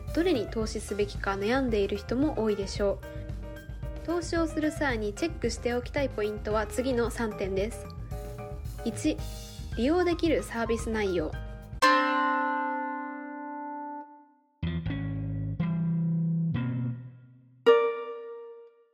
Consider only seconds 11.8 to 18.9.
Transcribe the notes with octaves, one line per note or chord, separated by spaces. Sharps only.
C4 D4
E2 F3
G#1 C#4
E3 G3
B2 A#3 C4
A#4 D5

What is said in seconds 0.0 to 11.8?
どれに投資すべきか悩んでいる人も多いでしょう。投資をする際にチェックしておきたいポイントは次の3点です。1利用できるサービス内容。